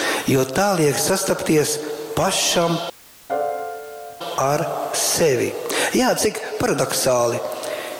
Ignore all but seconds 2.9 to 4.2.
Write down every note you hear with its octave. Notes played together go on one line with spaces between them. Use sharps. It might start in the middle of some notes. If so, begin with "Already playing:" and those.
A4 C5 D5 F5 F#5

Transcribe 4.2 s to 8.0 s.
ar sevi. Jā, cik paradoxāli.